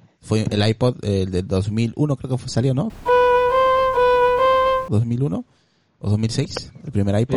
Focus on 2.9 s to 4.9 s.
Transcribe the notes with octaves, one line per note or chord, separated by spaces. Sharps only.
B4
C5
B4
C5